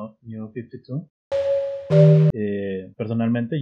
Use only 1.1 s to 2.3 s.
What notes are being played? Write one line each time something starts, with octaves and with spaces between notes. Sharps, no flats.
C#5
D#3 G4 D5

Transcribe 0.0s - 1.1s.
New 52,